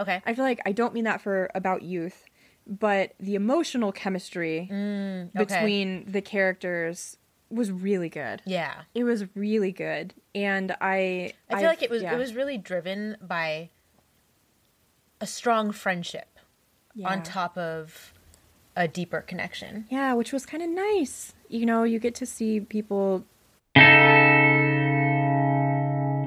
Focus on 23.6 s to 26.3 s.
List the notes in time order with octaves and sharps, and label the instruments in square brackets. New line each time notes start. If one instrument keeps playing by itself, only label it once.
[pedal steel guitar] C#3 D#4 A4